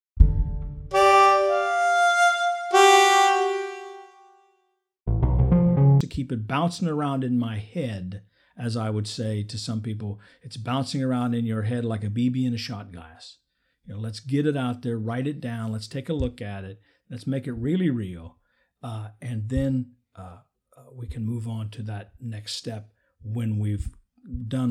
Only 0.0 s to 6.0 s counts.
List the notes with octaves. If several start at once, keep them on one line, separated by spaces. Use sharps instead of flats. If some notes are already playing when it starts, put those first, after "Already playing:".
D3
G4 D5
F5
F#4 G4
A1
B1
C2
F3
C#3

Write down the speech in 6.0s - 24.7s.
to keep it bouncing around in my head, as I would say to some people, it's bouncing around in your head like a BB in a shot glass. You know, let's get it out there, write it down, let's take a look at it, let's make it really real, uh, and then uh, uh we can move on to that next step when we've done